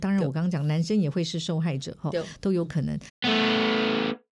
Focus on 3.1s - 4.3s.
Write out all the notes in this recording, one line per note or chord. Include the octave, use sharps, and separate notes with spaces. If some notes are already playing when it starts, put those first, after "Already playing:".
A3 B3